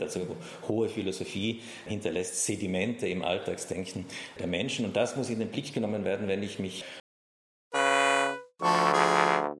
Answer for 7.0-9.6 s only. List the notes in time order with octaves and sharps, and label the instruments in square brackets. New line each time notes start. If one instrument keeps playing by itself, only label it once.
[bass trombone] C#3 [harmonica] B4
[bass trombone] D2 [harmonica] F3 A4 C#6
[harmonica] F3 G#4